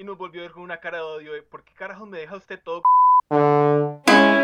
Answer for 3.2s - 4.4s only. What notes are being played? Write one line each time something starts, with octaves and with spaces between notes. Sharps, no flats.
D3
G#3 C#4 E4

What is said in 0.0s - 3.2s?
nos volvió a ver con una cara de odio de, ¿por qué carajo me deja usted todo